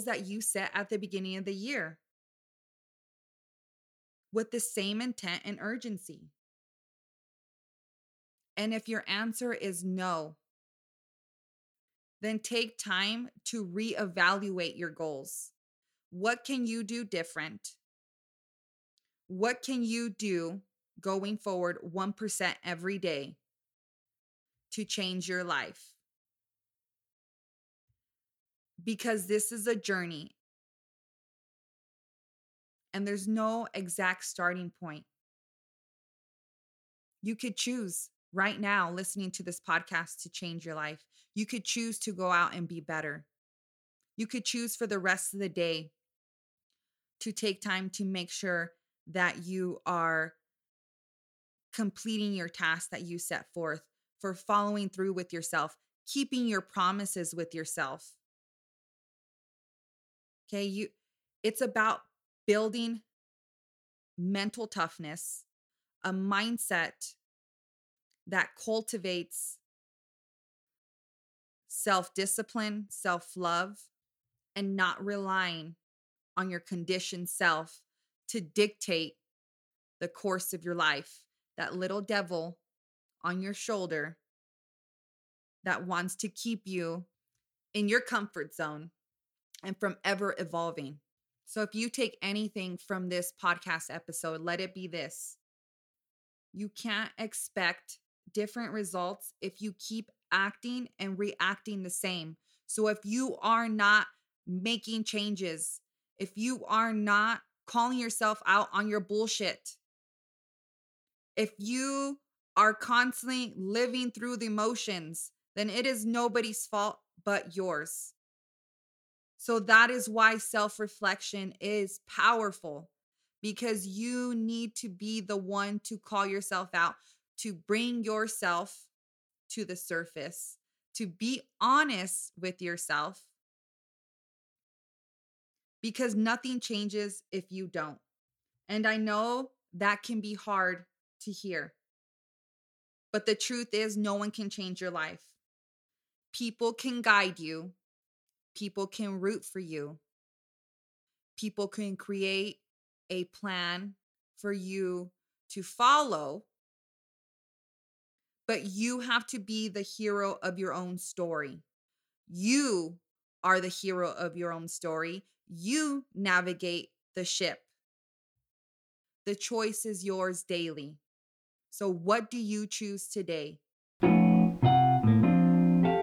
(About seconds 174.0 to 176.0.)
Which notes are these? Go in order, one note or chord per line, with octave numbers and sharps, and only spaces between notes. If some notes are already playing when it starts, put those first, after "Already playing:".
F3 A3 B3 C#4 D#4 F4
C3 F4 D#5 F#5
A2 A#3
F3 C4 D4 F4
G4 A4 F5